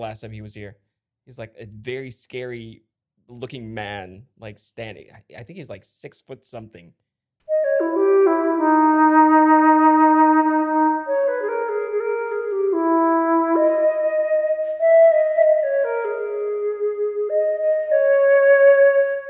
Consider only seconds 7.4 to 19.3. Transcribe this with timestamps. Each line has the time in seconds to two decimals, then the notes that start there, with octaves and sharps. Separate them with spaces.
7.48 D#5
7.64 C#5
7.80 E4
7.96 G4
8.26 E4
8.57 D#4
10.44 D#4
10.65 D#4
11.06 C#5
11.27 B4
11.42 G#4
11.48 A#4
11.69 G#4
11.90 G#4
12.00 A#4
12.31 G#4
12.51 G4
12.73 E4
13.56 D#5
14.80 E5
15.11 D#5
15.37 E5
15.42 D#5
15.63 C#5
15.84 A#4
16.04 G#4
17.29 D#5
17.60 D#5
17.91 C#5